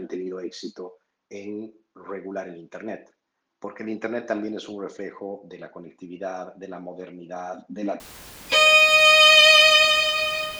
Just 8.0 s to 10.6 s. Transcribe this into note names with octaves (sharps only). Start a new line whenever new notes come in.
D#5 D#6